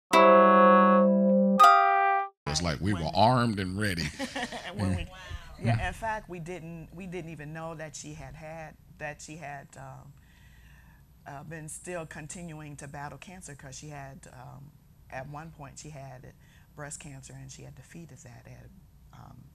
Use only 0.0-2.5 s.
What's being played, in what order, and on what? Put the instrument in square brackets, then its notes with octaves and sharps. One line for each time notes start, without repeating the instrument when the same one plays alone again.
[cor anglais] F#3 [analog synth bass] G3 [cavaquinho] E4 [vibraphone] C5
[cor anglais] G4 [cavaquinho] F5 D#6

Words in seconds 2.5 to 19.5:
it's like we were armed and ready. When we, yeah, in fact, we didn't we didn't even know that she had had that she had um, uh, been still continuing to battle cancer because she had um, at one point she had breast cancer and she had defeated that. Um,